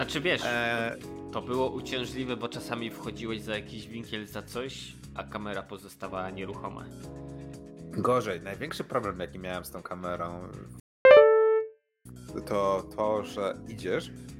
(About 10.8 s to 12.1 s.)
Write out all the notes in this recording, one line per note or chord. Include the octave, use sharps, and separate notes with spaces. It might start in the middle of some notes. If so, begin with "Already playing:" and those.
C5
D5
A4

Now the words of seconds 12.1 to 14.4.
to to, że idziesz,